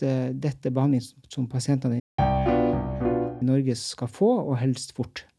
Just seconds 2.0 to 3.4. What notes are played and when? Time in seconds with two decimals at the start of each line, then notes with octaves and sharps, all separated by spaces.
2.18 C2 G5
2.46 B2 B3 D4 F4
2.73 C2
3.00 B2 B3 D4 F4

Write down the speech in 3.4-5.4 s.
i Norge skal få, og helst fort.